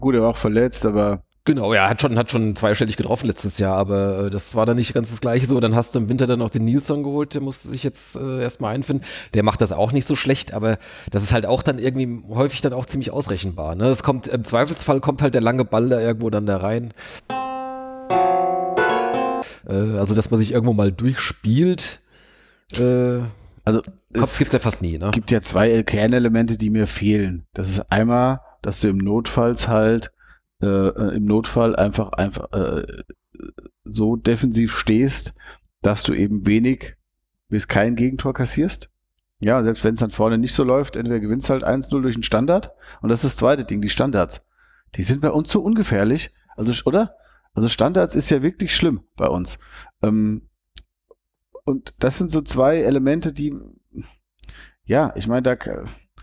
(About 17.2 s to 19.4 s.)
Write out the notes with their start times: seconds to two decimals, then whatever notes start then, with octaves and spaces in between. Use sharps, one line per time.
17.30 C4
18.10 F3 F#3
18.77 F4 F#4 A4 B4
18.89 A#3 C#5
19.14 C4